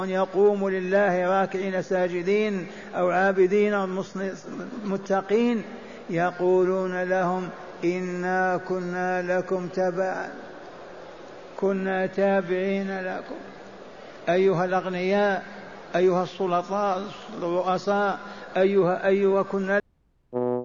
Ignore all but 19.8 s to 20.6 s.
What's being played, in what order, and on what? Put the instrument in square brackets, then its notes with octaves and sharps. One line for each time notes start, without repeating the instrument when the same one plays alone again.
[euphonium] B2